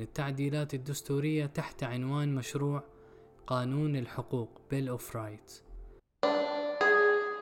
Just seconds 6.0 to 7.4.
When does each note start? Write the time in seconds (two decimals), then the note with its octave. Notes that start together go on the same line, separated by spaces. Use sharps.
6.23 D4
6.81 G#4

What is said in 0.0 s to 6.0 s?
التعديلات الدستورية تحت عنوان مشروع قانون الحقوق Bill of Rights.